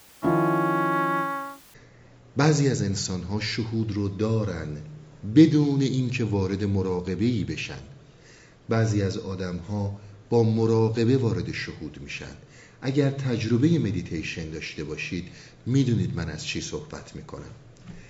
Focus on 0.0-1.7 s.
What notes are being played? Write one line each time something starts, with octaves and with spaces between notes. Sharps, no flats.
D#3 F3 C#4 E4